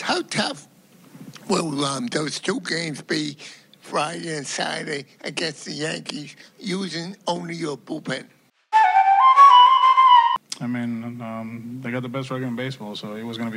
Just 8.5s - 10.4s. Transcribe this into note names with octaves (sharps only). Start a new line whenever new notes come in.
A5
F#5
G5
G5
C6
C#6
B5
C6
C6
C6
B5
A#5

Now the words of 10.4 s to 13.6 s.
I mean, um, they got the best record in baseball, so it was going to